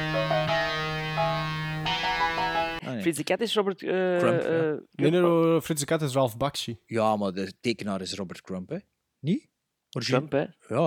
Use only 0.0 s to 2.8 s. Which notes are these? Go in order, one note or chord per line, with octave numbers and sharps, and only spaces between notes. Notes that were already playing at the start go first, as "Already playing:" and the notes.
Already playing: D#3
C#5 E5
D#5 F#5
D#3 E5 G#5
E5 G#5
E3 F#5 A#5
F#5 A#5
G#5 B5
F#5 A#5
E5 G#5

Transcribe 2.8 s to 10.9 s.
Ah, nee. Fritz the Cat is Robert... eh, Crump, ja. eh, Nee, nee, nee, Frits de Kat is Ralph Bakshi. Ja, maar de tekenaar is Robert Crump, hè? Niet? Crump, hè. Ja.